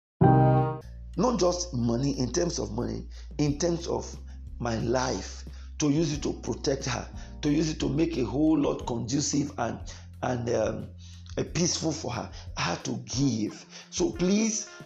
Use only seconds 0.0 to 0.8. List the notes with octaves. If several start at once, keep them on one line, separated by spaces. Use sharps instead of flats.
C2 D#3 G5